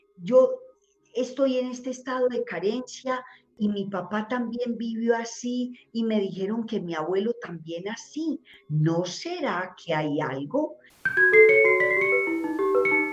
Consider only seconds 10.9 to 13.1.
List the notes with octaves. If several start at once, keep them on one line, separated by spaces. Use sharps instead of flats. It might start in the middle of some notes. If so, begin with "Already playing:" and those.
G6
F#4 G#6
A4 C7
C#5 C#7
F#4 C7
D5 B6
C7
G4 C#7
B4
E4
D#4
G4
B4
C#7
D#4